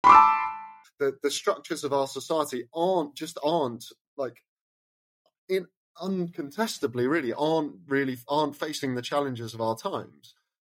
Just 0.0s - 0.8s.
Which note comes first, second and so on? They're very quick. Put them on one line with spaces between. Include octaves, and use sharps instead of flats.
B5 C6 D6 E6 A5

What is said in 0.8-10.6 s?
the, the structures of our society aren't just aren't like in uncontestably really aren't really aren't facing the challenges of our times.